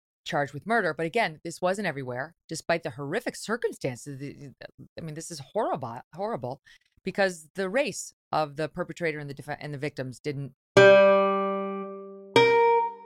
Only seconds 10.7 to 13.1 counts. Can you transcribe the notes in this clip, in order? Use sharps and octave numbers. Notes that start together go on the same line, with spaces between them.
G3
A#4